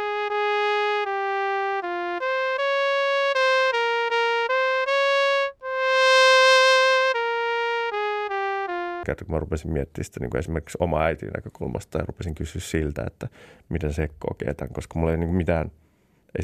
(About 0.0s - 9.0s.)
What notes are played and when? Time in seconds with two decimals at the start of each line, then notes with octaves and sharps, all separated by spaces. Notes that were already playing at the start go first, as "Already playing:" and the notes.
Already playing: G#4
0.30 G#4
1.06 G4
1.83 F4
2.20 C5
2.58 C#5
3.35 C5
3.73 A#4
4.11 A#4
4.49 C5
4.87 C#5
5.64 C5
7.15 A#4
7.91 G#4
8.29 G4
8.68 F4